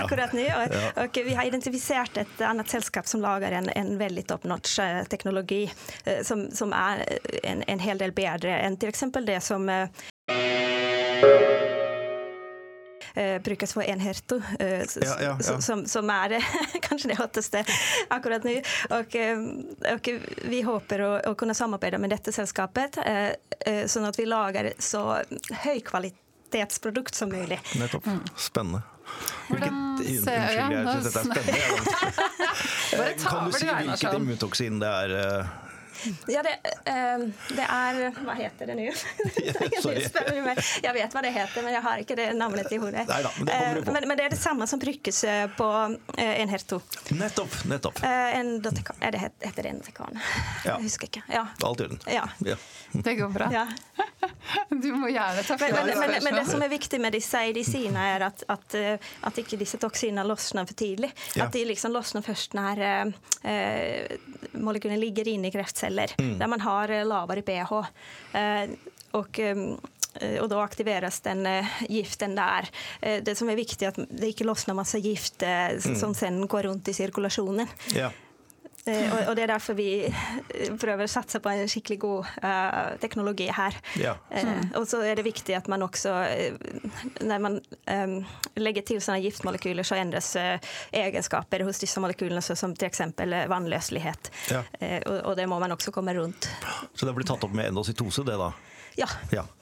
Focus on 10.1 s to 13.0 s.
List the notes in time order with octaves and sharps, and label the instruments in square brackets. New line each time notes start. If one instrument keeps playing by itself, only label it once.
[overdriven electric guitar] F#4 D#5
[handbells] G#4 C#5 E6